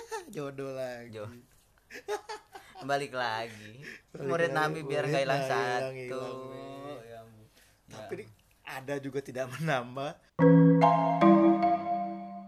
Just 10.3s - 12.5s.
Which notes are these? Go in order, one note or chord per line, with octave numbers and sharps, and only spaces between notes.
E3 C#4 B4
E5 F5 G#5 A#5 C6
G3 E4 D5 F5 C6
F5